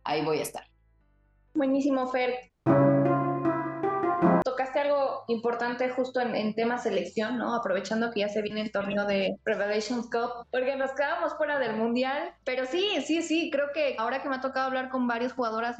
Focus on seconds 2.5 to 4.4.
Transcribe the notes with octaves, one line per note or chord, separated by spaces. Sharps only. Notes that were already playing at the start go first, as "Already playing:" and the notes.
C#3 G3 C#4 E4
F4
E4
G4
F4
F3 G#3 C4 E4